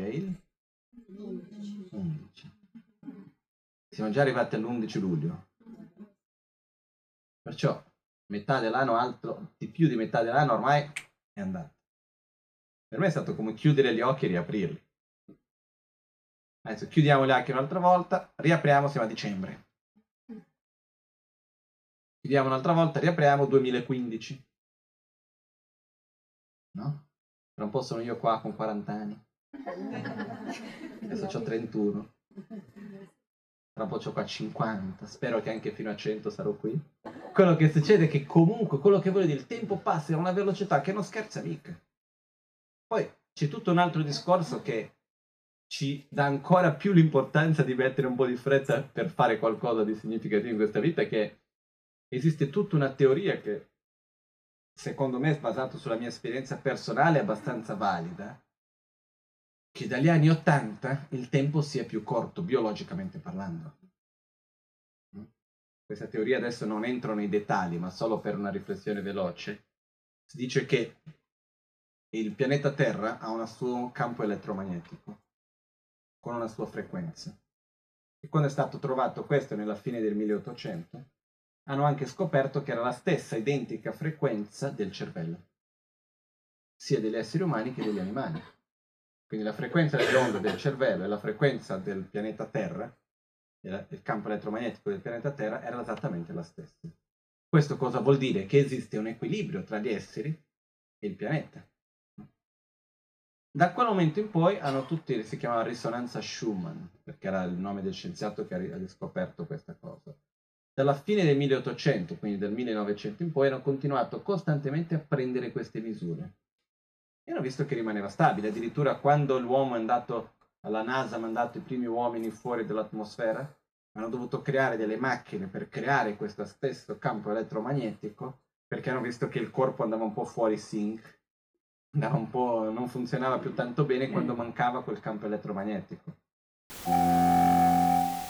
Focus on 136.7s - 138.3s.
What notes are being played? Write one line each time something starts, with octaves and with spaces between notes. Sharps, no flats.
F2 F3 F#5 G5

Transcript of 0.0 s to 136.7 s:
È il 11. Siamo già arrivati all'11 luglio. Perciò metà dell'anno, altro di più di metà dell'anno ormai è andato. Per me è stato come chiudere gli occhi e riaprirli. Adesso chiudiamo gli occhi un'altra volta, riapriamo, siamo a dicembre. Chiudiamo un'altra volta, riapriamo 2015. No? Tra un po' sono io qua con 40 anni. Adesso ho 31. Tra un po' ho qua 50. Spero che anche fino a 100 sarò qui. Quello che succede è che comunque, quello che voglio dire, il tempo passa a una velocità che non scherza mica. Poi c'è tutto un altro discorso che ci dà ancora più l'importanza di mettere un po' di fretta per fare qualcosa di significativo in questa vita, che esiste tutta una teoria che secondo me è basata sulla mia esperienza personale abbastanza valida, che dagli anni 80 il tempo sia più corto, biologicamente parlando. Questa teoria adesso non entro nei dettagli, ma solo per una riflessione veloce. Si dice che il pianeta Terra ha un suo campo elettromagnetico, con una sua frequenza. E quando è stato trovato questo nella fine del 1800, hanno anche scoperto che era la stessa identica frequenza del cervello. sia degli esseri umani che degli animali. Quindi la frequenza delle onde del cervello e la frequenza del pianeta Terra, il campo elettromagnetico del pianeta Terra, era esattamente la stessa. Questo cosa vuol dire? Che esiste un equilibrio tra gli esseri e il pianeta. Da quel momento in poi hanno tutti, si chiamava risonanza Schumann, perché era il nome del scienziato che ha riscoperto questa cosa. Dalla fine del 1800, quindi del 1900 in poi, hanno continuato costantemente a prendere queste misure. E hanno visto che rimaneva stabile. Addirittura quando l'uomo è andato alla NASA, ha mandato i primi uomini fuori dall'atmosfera, hanno dovuto creare delle macchine per creare questo stesso campo elettromagnetico, perché hanno visto che il corpo andava un po' fuori sync andava un po', non funzionava più tanto bene quando mancava quel campo elettromagnetico.